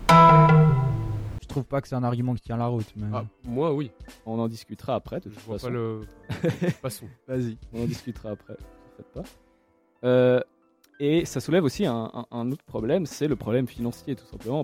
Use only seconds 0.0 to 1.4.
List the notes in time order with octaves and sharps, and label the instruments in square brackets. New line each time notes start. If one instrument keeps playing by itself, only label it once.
[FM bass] E3 [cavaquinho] E4
[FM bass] D#3
D#3
C3
A2
G#2